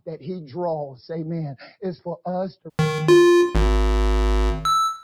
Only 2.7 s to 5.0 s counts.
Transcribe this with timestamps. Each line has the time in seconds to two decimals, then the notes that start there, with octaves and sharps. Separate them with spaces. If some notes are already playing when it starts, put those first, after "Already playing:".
2.79 D#3
3.08 F4
3.55 G#1
4.65 E6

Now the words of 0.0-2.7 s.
that he draws, amen, is for us to